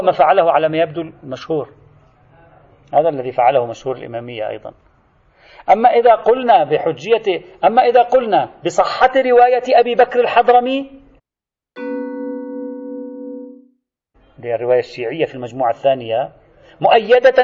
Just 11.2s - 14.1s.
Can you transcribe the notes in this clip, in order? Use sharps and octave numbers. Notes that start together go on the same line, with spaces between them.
A#3 B3 C#4 F#4 B4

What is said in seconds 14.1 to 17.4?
هي الرواية الشيعية في المجموعة الثانية مؤيدة